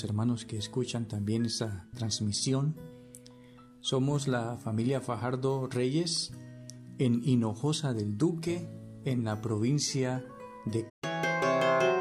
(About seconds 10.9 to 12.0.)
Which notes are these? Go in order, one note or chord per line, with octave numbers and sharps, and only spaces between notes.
E3 C#5
C5
C3 C#5
C5
F#3 C5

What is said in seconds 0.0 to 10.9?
hermanos que escuchan también esta transmisión. Somos la familia Fajardo Reyes en Hinojosa del Duque, en la provincia de